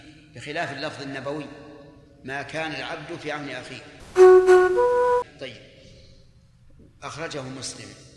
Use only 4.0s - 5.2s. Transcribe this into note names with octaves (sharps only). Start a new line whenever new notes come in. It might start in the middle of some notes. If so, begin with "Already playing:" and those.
F#4
F#4
B4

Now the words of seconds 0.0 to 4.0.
بخلاف اللفظ النبوي ما كان العبد في عون أخيه.